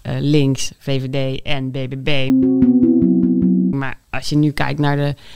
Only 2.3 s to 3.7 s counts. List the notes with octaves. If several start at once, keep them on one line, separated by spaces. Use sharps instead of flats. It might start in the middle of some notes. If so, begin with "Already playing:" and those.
Already playing: C4
F#4
B3
E4
F#3
B3
F#3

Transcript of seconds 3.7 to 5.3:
Maar als je nu kijkt naar de